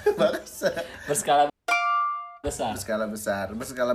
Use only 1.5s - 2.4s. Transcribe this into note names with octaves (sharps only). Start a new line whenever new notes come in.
F5 D6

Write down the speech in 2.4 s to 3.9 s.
besar. berskala besar. Berskala